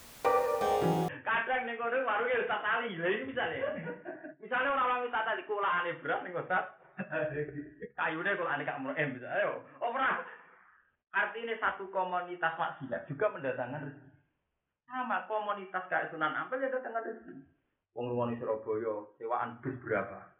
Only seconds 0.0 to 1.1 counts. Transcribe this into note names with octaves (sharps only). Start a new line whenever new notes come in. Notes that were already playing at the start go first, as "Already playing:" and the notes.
C4 G4 A#4 B4 D5 D6
G#2 G5
E3 F#3 C#4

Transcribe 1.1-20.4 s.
Kadang nih kono warungnya Ustaz Ali. Lah ini misalnya. Misalnya orang orang Ustaz Ali kulane berat nih Ustaz. Kayunya kulane gak mau em bisa. Ayo, oh pernah. Artinya satu komunitas maksiat juga mendatangkan rezeki. Sama komunitas kayak Sunan Ampel ya datangkan rezeki. Wong wong Surabaya sewaan bis berapa?